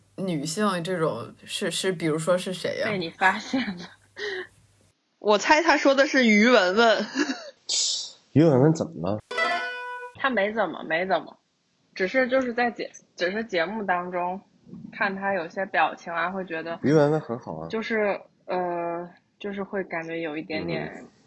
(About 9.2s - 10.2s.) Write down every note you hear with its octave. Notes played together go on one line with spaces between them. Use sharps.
B4
E5
F4
B4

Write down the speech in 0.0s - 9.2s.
女性这种是是，比如说是谁呀？被你发现了。我猜他说的是于文文。于文文怎么了？